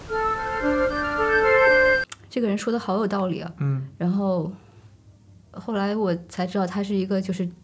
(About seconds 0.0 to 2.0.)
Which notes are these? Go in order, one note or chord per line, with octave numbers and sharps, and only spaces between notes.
A4 F6
E6
C5 F6
G6
F6
D4 F6
F6
D4 G6
F6
A4 F6
G6
C5 F6
G6
D4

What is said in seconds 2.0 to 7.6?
这个人说的好有道理啊。嗯。然后后来我才知道，他是一个就是